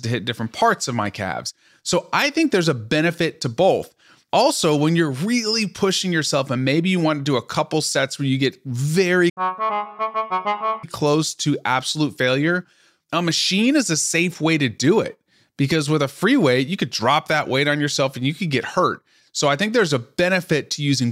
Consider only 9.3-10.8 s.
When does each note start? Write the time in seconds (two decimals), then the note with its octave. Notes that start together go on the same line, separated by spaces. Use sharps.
9.39 F#3
9.60 A3
9.70 G#3
10.00 A3
10.15 A3
10.31 F#3
10.46 G#3
10.62 A3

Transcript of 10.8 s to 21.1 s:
close to absolute failure, a machine is a safe way to do it because with a free weight, you could drop that weight on yourself and you could get hurt. So I think there's a benefit to using